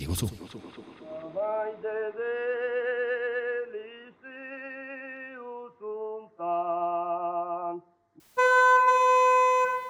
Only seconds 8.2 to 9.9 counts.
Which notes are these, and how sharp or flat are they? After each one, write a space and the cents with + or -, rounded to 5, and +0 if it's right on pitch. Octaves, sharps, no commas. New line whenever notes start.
B4 +40
B4 +45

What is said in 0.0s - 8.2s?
diguzu.